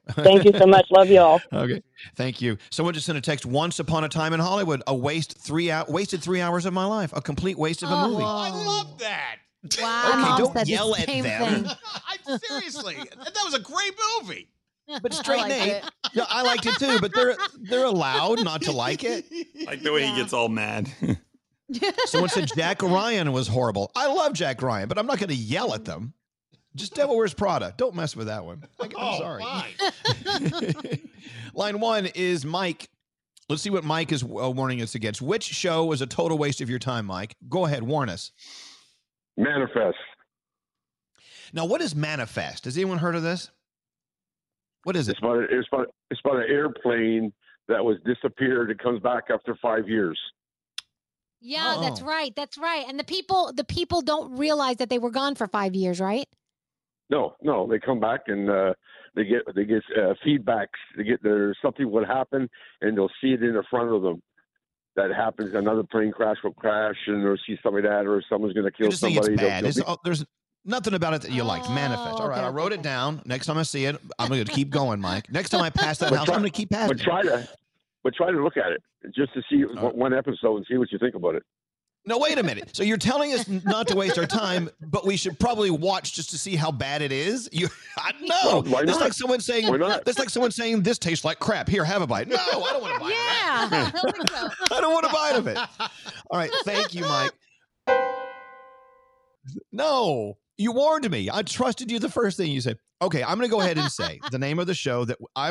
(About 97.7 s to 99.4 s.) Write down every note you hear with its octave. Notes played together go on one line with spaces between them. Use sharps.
B4 C5 G5